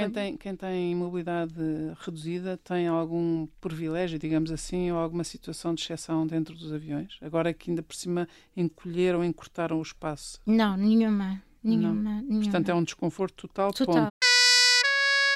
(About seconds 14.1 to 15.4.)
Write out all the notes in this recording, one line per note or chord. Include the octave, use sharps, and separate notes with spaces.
B4
C#5